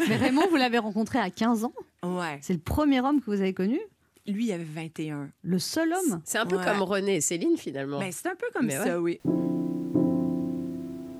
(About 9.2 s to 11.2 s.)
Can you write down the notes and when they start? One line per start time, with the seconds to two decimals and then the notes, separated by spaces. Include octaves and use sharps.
9.24 D3 F3 C4 E4
9.94 D3 F3 C4 E4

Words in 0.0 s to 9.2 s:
Mais Raymond, vous l'avez rencontré à 15 ans? Ouais. C'est le premier homme que vous avez connu? Lui, il avait 21. Le seul homme? C'est un peu Ouais. comme René et Céline finalement. Ben, c'est un peu comme Mais ça, oui.